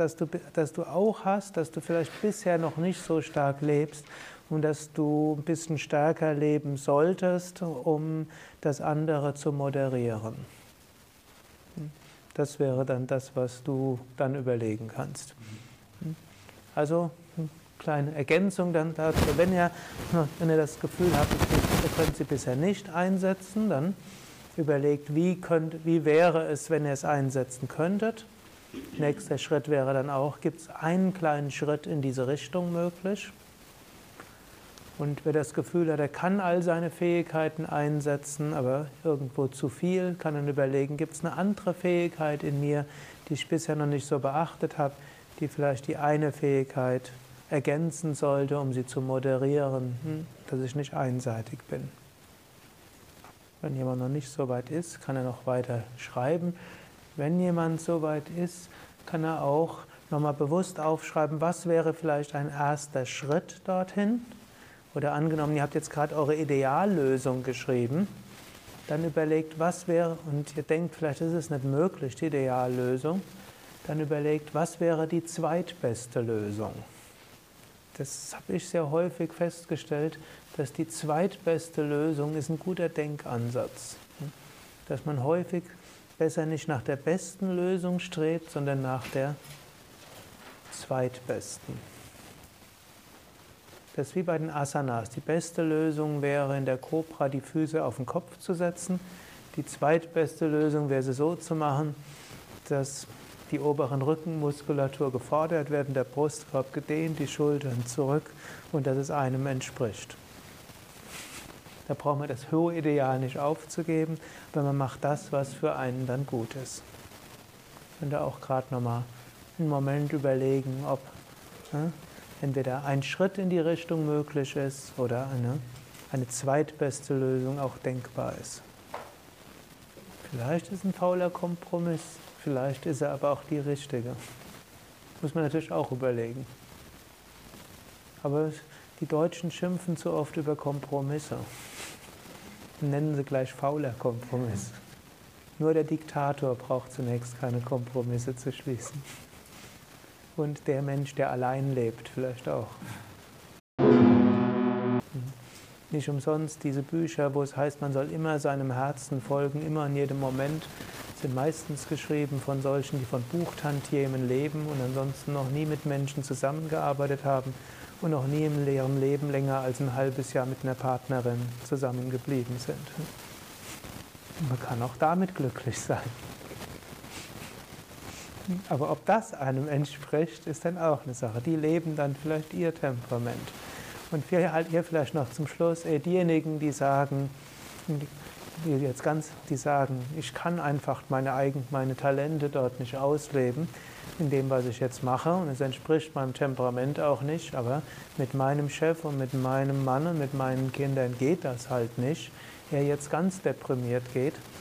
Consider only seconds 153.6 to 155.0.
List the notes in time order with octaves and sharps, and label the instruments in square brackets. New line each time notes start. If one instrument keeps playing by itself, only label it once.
[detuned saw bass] C3 [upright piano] G#3 B3 F4
[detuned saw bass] B2
G#2
B2